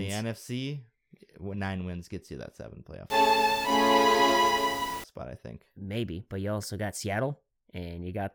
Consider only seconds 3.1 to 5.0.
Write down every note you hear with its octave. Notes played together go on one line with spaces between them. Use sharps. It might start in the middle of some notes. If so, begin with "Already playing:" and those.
Already playing: A3 C#4 G#4 A5
A3 C#4 F4 G#4 B5